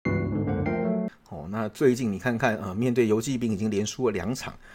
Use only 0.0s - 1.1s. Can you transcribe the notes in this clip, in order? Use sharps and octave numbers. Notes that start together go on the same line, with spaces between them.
C#2 G2 E3 B3 F#4 C7
G#2 D3
C#2 F#2 D3 A#3 C5 F#5
F3 A3 A#4 G5 C7
F#3 A3